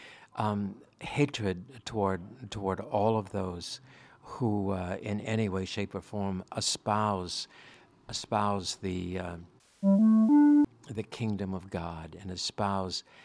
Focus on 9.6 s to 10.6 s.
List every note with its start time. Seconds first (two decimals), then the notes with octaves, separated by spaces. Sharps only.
9.82 G3
9.99 A3
10.29 D4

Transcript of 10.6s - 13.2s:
the kingdom of God and espouse